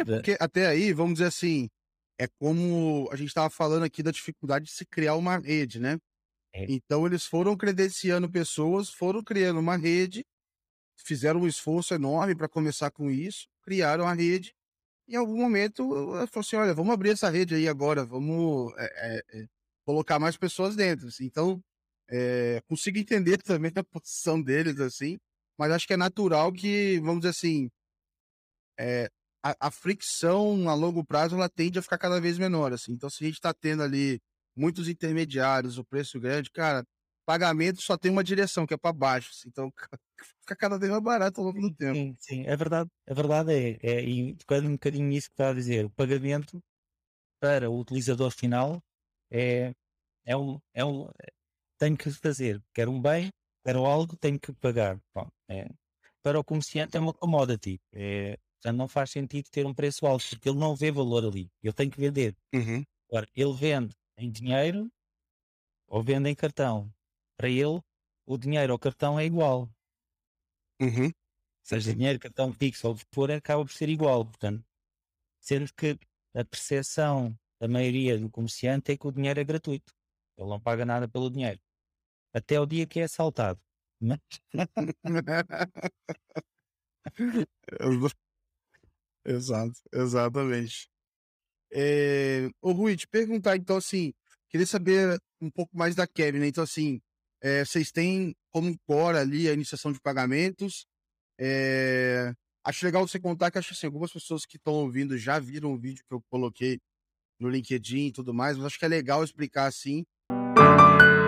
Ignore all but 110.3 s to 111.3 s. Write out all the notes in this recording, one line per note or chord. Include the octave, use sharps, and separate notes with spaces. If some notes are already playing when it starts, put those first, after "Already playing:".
Already playing: B2 G3 B3
F#2 D3 A3 D6
D6
F#6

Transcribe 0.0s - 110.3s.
porque até aí, vamos dizer assim, é como a gente estava falando aqui da dificuldade de se criar uma rede, né? É. Então eles foram credenciando pessoas, foram criando uma rede, fizeram um esforço enorme para começar com isso, criaram a rede. E em algum momento falou assim: olha, vamos abrir essa rede aí agora, vamos é, é, colocar mais pessoas dentro. Então, consigo entender também a posição deles, assim, mas acho que é natural que, vamos dizer assim, a, a, fricção a longo prazo ela tende a ficar cada vez menor. Assim. Então, se a gente está tendo ali muitos intermediários, o preço grande, cara, pagamento só tem uma direção, que é para baixo. Assim. Então, fica cada vez mais barato ao longo do tempo. Sim, sim. é verdade. A verdade é, é e tocando um bocadinho nisso que está a dizer, o pagamento para o utilizador final é, é um, é um tenho que fazer, quero um bem, quero algo, tenho que pagar. Bom, é, para o comerciante é uma commodity. É, Portanto, não faz sentido ter um preço alto, porque ele não vê valor ali. Ele tem que vender. Uhum. Agora, ele vende em dinheiro ou vende em cartão. Para ele, o dinheiro ou cartão é igual. Uhum. Seja dinheiro, cartão fixo ou o que for, acaba por ser igual. Portanto, sendo que a percepção da maioria do comerciante é que o dinheiro é gratuito. Ele não paga nada pelo dinheiro. Até o dia que é assaltado. Mas... Exato, exatamente. É, ô Rui, te perguntar então assim, queria saber um pouco mais da Kevin, né? Então assim, é, vocês têm como core ali a iniciação de pagamentos. É, acho legal você contar que acho assim, algumas pessoas que estão ouvindo já viram o vídeo que eu coloquei no LinkedIn e tudo mais, mas acho que é legal explicar assim